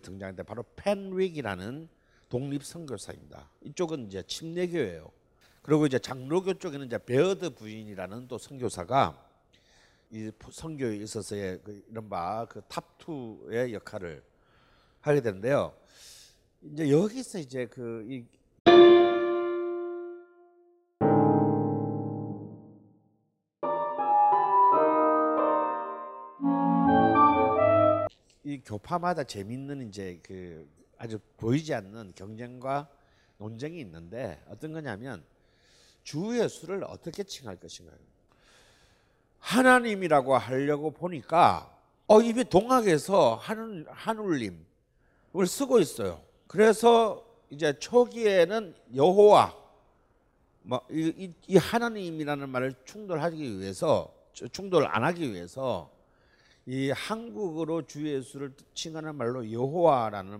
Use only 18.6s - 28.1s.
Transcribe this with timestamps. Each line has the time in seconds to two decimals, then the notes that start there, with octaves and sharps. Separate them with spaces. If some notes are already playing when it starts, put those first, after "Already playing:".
18.66 F4 D5
21.01 A2 D3 D#3 G#3 C4 D#4
23.63 D5 A#5 D6
23.98 G#5 E6
24.32 G4 A5 B5
24.72 A#3 D#4 D#5 E6
25.37 C5 D5 A#5
26.41 F3 A#3 C#4
26.87 F2 A2 G5
27.14 D4 D6
27.32 F2 A2
27.56 G#2 D#5 E5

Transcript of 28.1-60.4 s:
이 교파마다 재밌는 이제 그 아주 보이지 않는 경쟁과 논쟁이 있는데 어떤 거냐면 주 예수를 어떻게 칭할 것인가요? 하나님이라고 하려고 보니까 어 입에 동학에서 하늘 하늘님 을 쓰고 있어요. 그래서 이제 초기에는 여호와 뭐 이, 이, 이 하나님이라는 말을 충돌하기 위해서 충돌 안 하기 위해서 이 한국어로 주 예수를 칭하는 말로 여호와라는